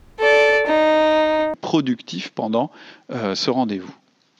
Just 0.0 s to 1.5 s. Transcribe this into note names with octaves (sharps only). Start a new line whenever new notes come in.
A4 D5
D#4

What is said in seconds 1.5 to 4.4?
productif pendant euh, ce rendez-vous.